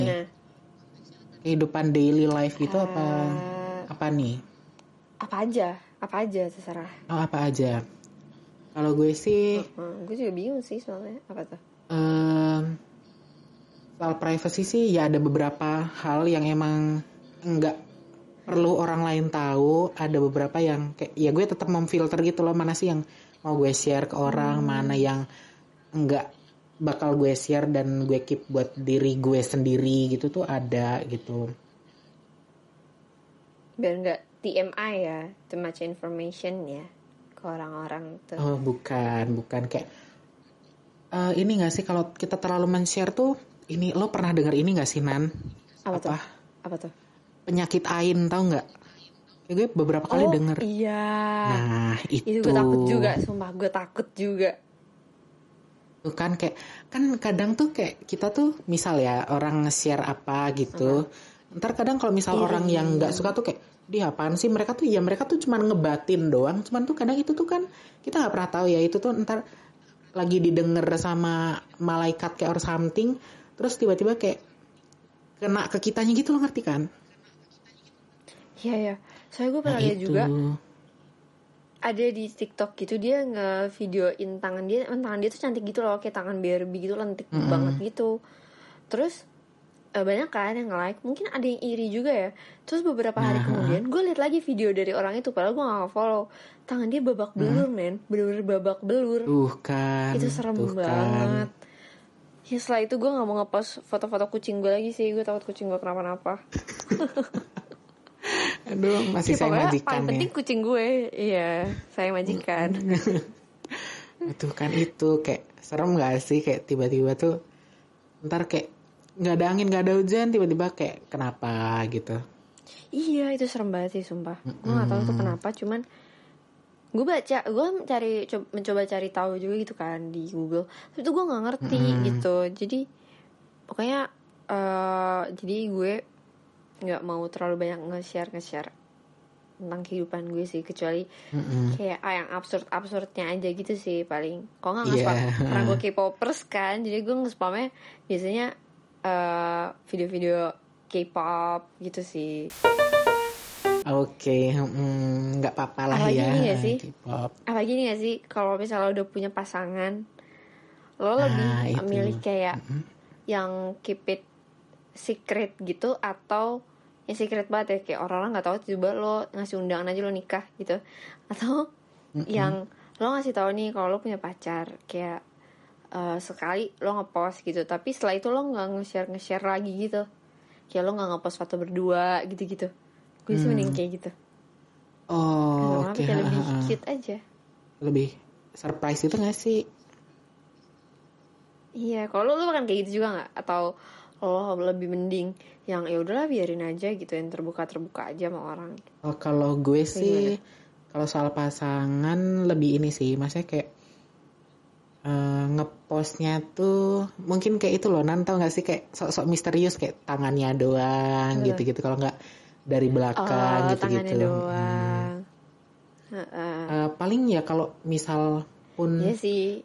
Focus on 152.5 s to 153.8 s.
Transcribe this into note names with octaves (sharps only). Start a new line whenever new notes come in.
A#4
D5
D5
A#4
G4